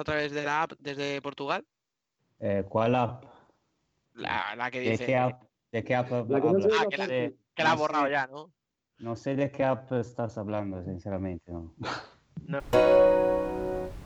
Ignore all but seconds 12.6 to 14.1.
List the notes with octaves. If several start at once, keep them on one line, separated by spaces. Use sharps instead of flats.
F#3 C#4 D#4 F#4 B4 C#5